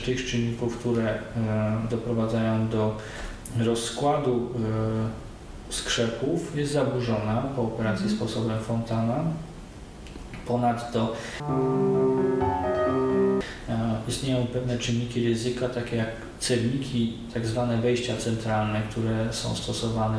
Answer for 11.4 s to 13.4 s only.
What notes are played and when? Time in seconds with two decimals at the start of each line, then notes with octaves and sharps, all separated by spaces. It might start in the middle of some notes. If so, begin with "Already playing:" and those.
Already playing: D3
11.49 C3
11.72 G3
11.94 C3
12.18 F#3
12.40 F#2 F#5 A5
12.63 F#3 D#5
12.75 D#5
12.86 C3
13.09 G3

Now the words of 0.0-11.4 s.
tych czynników, które doprowadzają do rozkładu e, skrzepów jest zaburzona po operacji mhm. sposobem Fontana. Ponadto